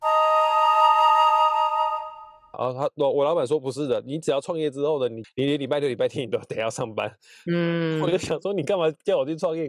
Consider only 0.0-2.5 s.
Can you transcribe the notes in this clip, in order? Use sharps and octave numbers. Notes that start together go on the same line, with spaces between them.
D#5 A5 A#5 D#6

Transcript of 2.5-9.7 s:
啊，他我我老板说不是的，你只要创业之后的你，你礼拜六礼拜天你都得要上班。嗯，我就想说你干嘛叫我去创业？